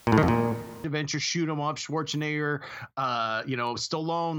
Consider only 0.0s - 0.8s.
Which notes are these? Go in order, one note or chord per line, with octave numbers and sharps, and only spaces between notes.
A#2
A2
D#3
F2
A#2